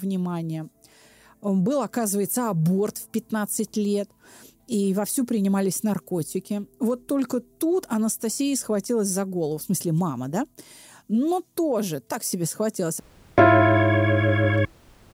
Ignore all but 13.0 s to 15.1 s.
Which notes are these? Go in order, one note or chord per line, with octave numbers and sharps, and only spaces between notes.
G#2 E4 F4 C#5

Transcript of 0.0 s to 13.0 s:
внимание. Был, оказывается, аборт в 15 лет и вовсю принимались наркотики. Вот только тут Анастасия схватилась за голову, в смысле мама, да? Но тоже так себе схватилась.